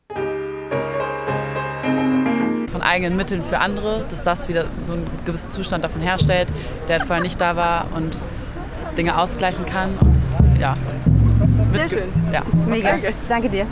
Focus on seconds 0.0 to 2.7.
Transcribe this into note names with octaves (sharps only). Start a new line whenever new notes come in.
G#4
C#2 C#3 G#3 D#4 G4
C#2 C#3 G#3 A#4 C#5
C#5
G#4 C5
C#2 C#3 G#3 G#4 C5
G#4 C5
C#2 C#3 G#3 C4 D#4
C4
C4
A#3
G#2 F3 G#3